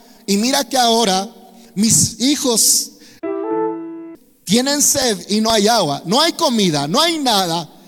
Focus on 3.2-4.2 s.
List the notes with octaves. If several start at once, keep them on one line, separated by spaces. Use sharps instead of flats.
E4 G4
A4
E3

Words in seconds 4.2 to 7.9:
tienen sed y no hay agua, no hay comida, no hay nada.